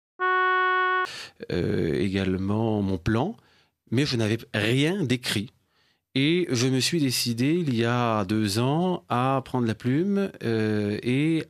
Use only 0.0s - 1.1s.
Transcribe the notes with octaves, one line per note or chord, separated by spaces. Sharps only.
F#4